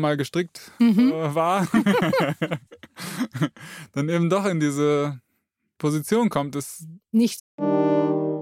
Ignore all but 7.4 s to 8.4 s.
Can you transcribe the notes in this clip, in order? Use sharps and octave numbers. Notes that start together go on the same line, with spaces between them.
D#3 G3 D4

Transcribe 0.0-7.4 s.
mal gestrickt mhm. äh, war, dann eben doch in diese Position kommt, es nicht